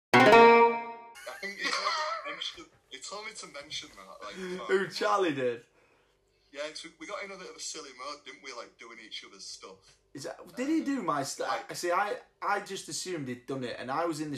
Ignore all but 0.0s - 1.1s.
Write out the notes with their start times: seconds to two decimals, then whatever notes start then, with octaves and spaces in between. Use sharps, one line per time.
0.14 B2
0.20 C4
0.26 G#3
0.32 A#3